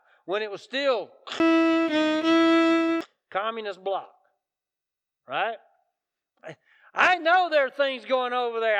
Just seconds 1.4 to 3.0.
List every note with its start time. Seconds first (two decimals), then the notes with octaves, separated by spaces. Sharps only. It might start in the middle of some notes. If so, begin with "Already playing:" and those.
Already playing: E4
1.91 D#4
2.24 E4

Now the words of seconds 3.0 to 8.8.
communist bloc. Right? I know there are things going over there.